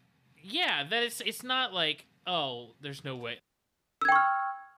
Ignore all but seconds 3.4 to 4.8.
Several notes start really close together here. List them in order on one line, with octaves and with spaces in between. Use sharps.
E6 G#6 G5 C#6 F6